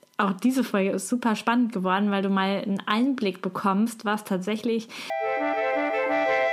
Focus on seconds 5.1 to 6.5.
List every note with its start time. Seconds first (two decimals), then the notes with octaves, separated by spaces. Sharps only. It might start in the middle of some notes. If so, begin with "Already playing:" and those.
Already playing: E5 G5
5.20 A4 C5
5.38 D4
5.55 A4 C5
5.73 D4
5.91 A4 C5
6.02 A5
6.08 D4 E5 G5
6.26 A4 C5